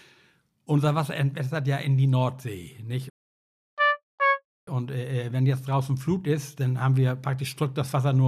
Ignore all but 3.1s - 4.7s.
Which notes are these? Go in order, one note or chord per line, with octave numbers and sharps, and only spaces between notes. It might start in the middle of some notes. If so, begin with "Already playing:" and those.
D5
C#5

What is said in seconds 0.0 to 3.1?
unser Wasser entwässert ja in die Nordsee, nicht?